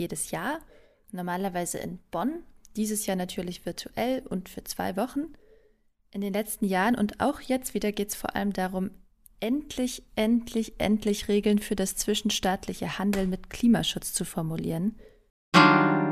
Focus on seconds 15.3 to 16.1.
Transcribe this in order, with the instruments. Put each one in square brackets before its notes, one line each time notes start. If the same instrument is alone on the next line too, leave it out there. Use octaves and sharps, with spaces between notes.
[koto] D#3 F#3 G3 D4 F4